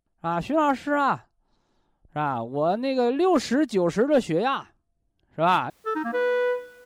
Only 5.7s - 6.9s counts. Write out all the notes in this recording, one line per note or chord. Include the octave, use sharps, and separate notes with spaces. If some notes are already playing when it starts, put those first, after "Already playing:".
A4
D#4
A#3
B4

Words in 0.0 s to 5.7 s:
啊，徐老师啊，是吧？我那个六十九十的血压，是吧？